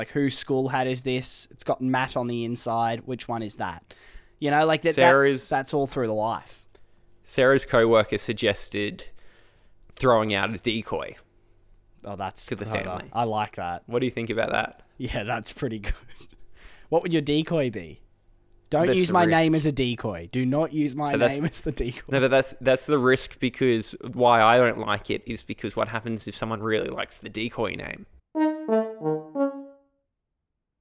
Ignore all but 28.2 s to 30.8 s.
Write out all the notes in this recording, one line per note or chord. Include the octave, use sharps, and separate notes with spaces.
D#4
A3
D#3
C#4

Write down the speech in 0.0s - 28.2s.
Like whose school hat is this? It's got Matt on the inside. Which one is that? You know, like that. That's, that's all through the life. Sarah's co-worker suggested throwing out a decoy. Oh, that's To the family. I like that. What do you think about that? Yeah, that's pretty good. What would your decoy be? Don't That's use my risk. name as a decoy. Do not use my name as the decoy. No, but that's that's the risk because why I don't like it is because what happens if someone really likes the decoy name?